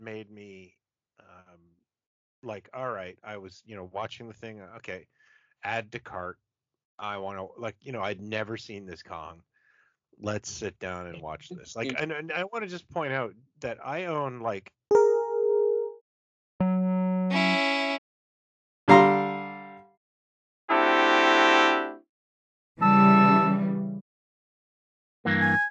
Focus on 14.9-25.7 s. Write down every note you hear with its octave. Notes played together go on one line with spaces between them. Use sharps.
G#4 A#4
F#3
C#4 E4
D3 G3 F5 A#5 C6
A3 C4 D4 E4 F#4 G4
C#3 E3 G3 A5 E6
G2 E3 A#3
G#5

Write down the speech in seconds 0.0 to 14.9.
made me um, like, all right, I was you know watching the thing. Okay, add to cart. I want to like you know I'd never seen this Kong. Let's sit down and watch this. Like, and, and I want to just point out that I own like